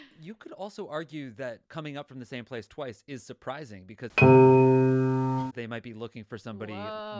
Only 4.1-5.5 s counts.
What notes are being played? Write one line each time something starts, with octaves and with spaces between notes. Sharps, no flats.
C3 D#7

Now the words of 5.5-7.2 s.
they might be looking for somebody Whoa.